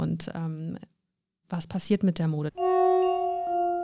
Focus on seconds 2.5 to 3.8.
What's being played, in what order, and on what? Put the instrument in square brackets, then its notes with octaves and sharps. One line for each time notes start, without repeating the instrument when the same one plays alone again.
[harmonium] F#4 [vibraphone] F5
[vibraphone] F5
F4